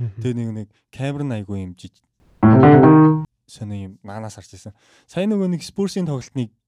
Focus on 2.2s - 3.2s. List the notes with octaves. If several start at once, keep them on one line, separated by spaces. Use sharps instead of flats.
A2
C3
D3
C3
D#3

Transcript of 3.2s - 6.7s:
сони юм наанаас харж исэн. Сайн нөгөө нэг Spurs-ийн тоглолтныг